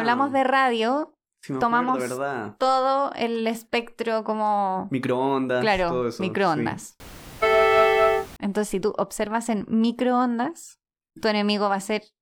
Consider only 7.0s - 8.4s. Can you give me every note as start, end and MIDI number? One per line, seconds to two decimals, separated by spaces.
7.42 8.18 67
7.42 8.18 69
7.42 8.18 76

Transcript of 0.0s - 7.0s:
hablamos de radio, Tomamos- todo el espectro como, Microondas, claro, todo eso. microondas.